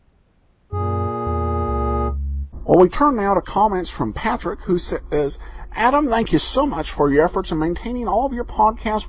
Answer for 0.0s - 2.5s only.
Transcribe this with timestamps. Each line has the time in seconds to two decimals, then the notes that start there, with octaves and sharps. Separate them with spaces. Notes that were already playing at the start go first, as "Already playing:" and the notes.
0.72 F#2 A#2 G#4
1.26 E2
1.68 C#2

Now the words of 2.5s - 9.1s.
Well, we turn now to comments from Patrick, who says, Adam, thank you so much for your efforts in maintaining all of your podcast